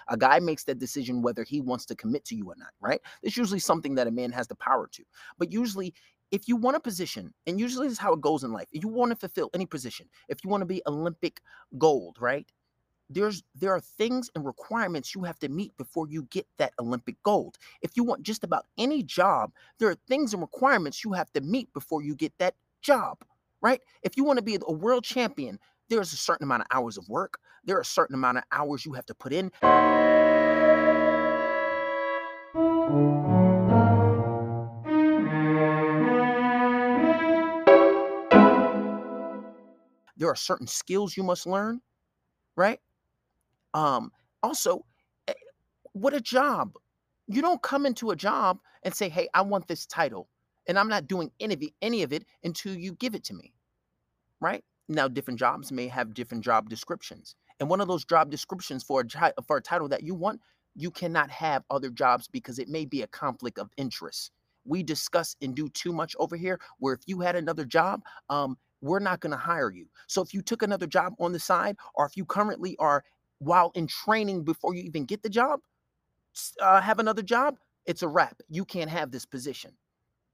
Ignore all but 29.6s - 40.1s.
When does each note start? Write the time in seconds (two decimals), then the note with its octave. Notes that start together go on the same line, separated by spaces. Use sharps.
29.63 D#2 E4 C5 C#5 D#5 E5 F#5 C6
32.56 E4
32.92 D3
33.25 A2 F#3
33.66 G#2 A#3
34.14 A#2
34.86 D#4
35.22 D#3
36.03 B3
36.99 E4
37.67 E4 G4 C#5
38.31 G#3 B3 C4 E4 B4 E5